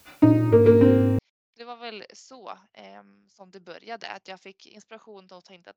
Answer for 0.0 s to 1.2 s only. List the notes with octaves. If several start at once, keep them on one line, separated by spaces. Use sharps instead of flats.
A#2 D#4
G#2 A#3
A#3
C4